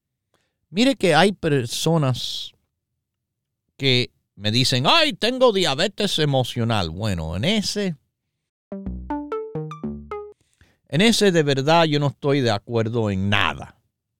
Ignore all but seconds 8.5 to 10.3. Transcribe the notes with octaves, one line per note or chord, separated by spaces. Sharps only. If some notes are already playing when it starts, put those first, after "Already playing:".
G3
B1
D4
A4
D#3
D6
D2
G#4